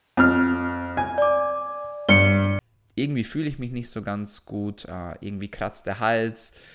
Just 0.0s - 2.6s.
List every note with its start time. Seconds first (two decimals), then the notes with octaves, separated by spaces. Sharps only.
0.17 F2 F6
0.97 G#5
1.18 D5 D6
2.09 G2 C#7 G7